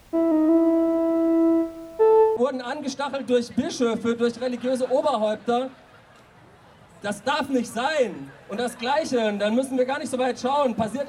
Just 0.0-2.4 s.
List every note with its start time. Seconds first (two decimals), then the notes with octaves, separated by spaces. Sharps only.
0.13 E4
0.31 D#4
0.49 E4
1.99 A4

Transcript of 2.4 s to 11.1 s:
wurden angestachelt durch Bischöfe, durch religiöse Oberhäupter. Das darf nicht sein. Und das Gleiche, dann müssen wir gar nicht so weit schauen, passiert